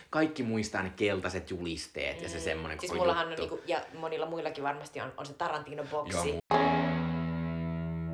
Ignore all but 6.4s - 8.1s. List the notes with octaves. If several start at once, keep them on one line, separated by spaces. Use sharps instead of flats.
E2 C#4 G#4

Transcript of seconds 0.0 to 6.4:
kaikki muistaa ne keltaiset julisteet mm. ja se mm. semmoinen siis mullahan on, niin kuin, ja monilla muillakin varmasti on, on se Tarantino-boksi,